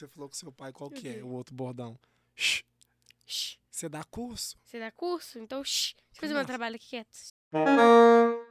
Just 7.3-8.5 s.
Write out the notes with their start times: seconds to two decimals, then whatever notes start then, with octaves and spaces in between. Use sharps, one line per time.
7.54 D#3
7.65 C#4
7.77 A#3